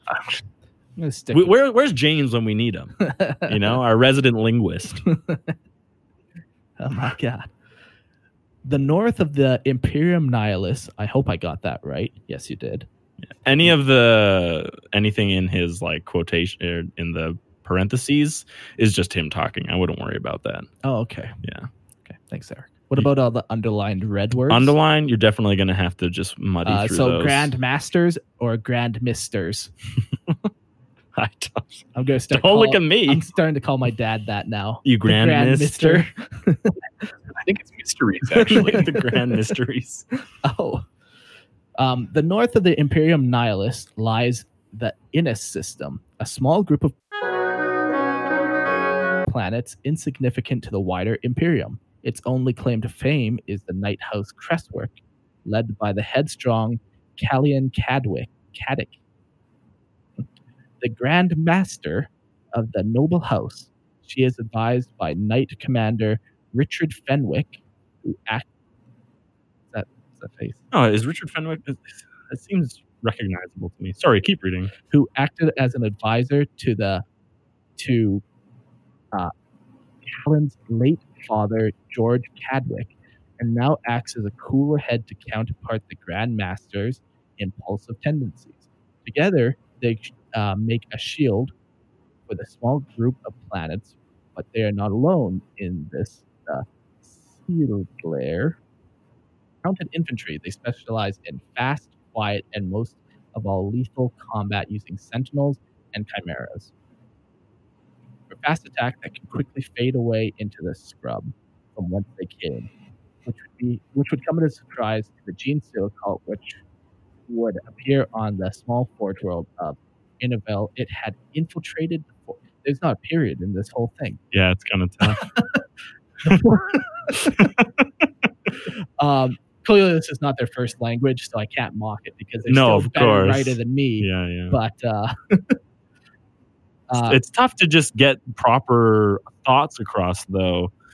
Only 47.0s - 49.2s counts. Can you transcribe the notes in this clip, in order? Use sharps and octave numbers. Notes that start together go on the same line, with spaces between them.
G#4
B2 F#3 B4
F#4
D#4
B2 F#3 D#4
B3
B2 F#3 C#4
C#4
B2 F#3 D#4
D#4
F#2 C#3 F#3 C#4
C#3 F#3 F#4